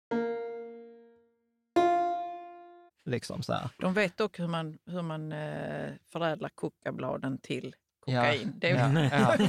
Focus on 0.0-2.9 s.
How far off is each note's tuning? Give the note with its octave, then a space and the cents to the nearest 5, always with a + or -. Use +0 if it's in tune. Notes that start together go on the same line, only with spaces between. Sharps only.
A#3 -5
F4 -5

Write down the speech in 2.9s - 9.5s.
Liksom så här. De vet dock hur man, hur man eh, förädlar kokabladen till kokain. Ja, det är ja,